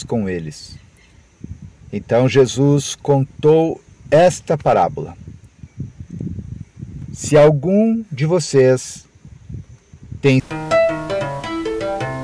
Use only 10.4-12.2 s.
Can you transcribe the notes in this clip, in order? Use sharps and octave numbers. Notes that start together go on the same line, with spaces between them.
D#3
E5
D#3
G3
C#3
E4
A4
G3
C3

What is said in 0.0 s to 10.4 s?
com eles. Então Jesus contou esta parábola. Se algum de vocês tem